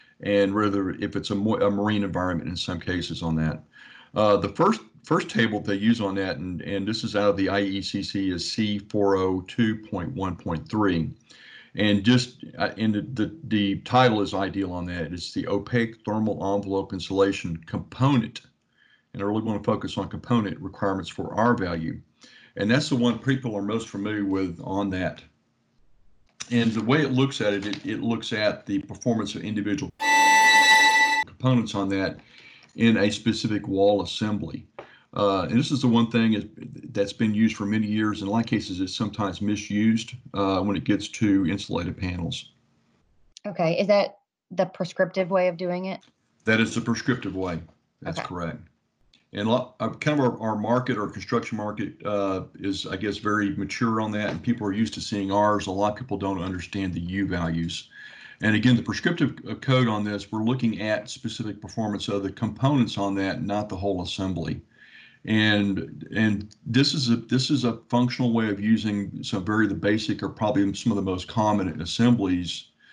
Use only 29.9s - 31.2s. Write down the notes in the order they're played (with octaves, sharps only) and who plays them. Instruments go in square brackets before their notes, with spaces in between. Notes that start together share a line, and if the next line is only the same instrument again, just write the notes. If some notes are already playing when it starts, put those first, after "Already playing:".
[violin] A5 B6